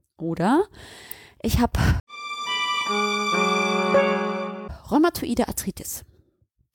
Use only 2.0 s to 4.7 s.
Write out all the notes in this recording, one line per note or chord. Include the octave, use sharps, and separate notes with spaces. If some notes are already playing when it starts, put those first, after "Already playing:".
D6
B5
G#3
F#3 G#3
C#5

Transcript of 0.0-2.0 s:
Oder ich habe